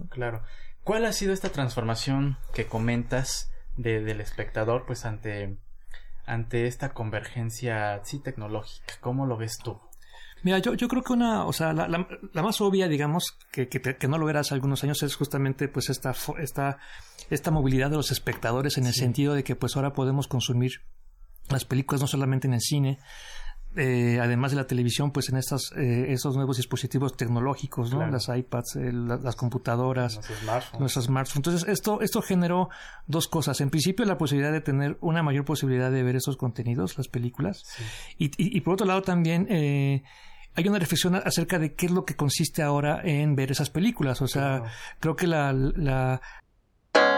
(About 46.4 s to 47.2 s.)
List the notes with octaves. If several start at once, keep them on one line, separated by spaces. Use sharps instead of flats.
B2 G#3 C#4